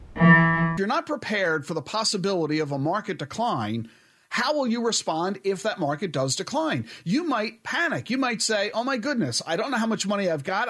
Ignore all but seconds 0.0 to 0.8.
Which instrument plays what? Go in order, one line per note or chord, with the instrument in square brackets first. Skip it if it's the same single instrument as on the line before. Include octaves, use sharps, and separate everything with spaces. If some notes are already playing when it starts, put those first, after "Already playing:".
[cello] E3